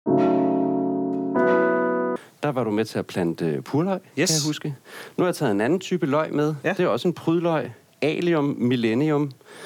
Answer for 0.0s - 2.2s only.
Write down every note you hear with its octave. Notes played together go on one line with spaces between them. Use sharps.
C#3 F#3 A3 D#4
F#3 B3 E4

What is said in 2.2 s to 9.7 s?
der var du med til at plante øh, purløg, Yes. kan jeg huske. Nu har jeg taget en anden type løg med. Ja. Det er også en prydløg, Alium millennium,